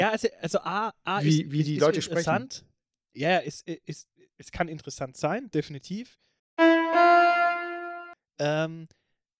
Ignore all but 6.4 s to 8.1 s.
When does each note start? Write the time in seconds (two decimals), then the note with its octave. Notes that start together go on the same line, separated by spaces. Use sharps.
6.59 E4
6.93 F4